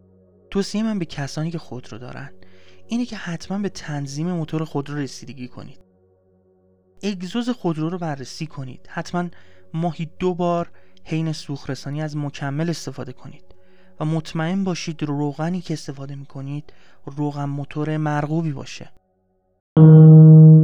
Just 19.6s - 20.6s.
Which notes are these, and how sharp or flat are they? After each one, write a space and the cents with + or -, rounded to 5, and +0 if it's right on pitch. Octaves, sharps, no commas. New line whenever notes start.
D#3 +20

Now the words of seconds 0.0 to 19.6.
توصیه من به کسانی که خودرو دارن اینه که حتما به تنظیم موتور خودرو رسیدگی کنید. اگزوز خودرو رو بررسی کنید. حتما ماهی دو بار حین سوخرسانی از مکمل استفاده کنید و مطمئن باشید روغنی که استفاده می‌کنید روغن موتور مرغوبی باشه.